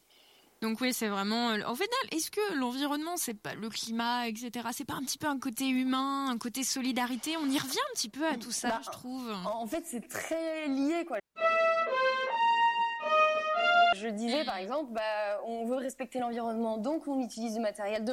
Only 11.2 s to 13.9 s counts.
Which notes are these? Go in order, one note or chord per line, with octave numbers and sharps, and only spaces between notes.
E5
C5
A#5
D#5
F5